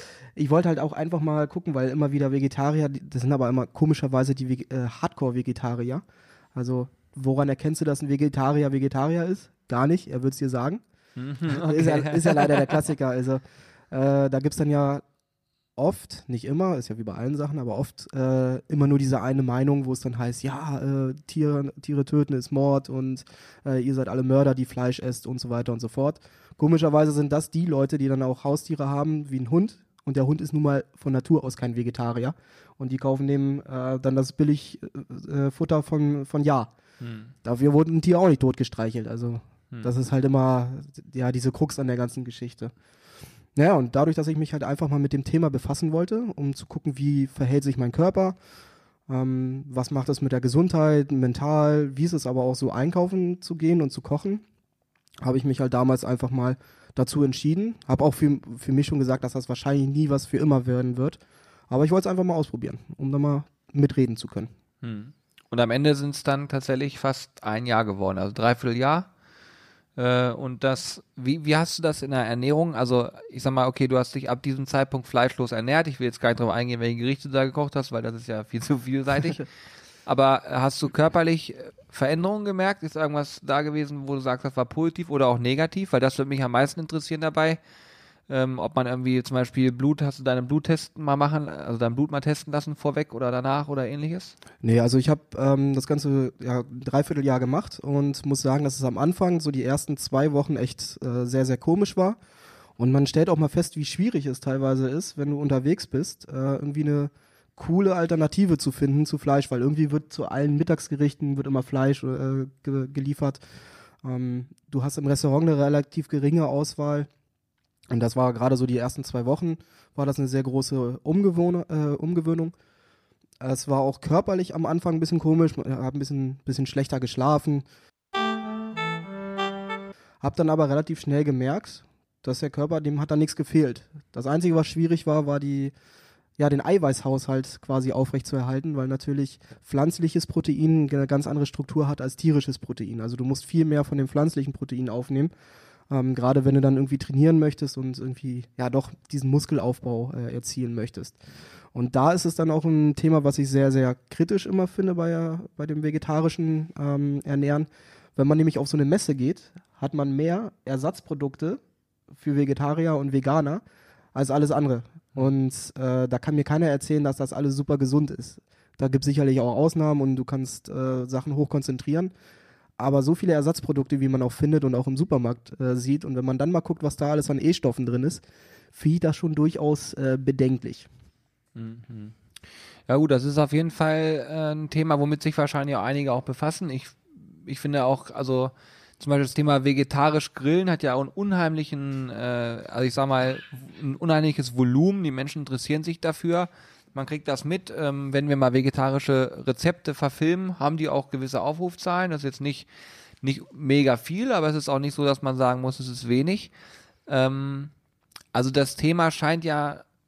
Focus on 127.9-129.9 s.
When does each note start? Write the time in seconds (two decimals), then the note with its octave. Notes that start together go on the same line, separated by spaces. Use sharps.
128.14 A3 G4
128.46 A3
128.76 E3 A4
129.08 G3
129.38 G4
129.69 A4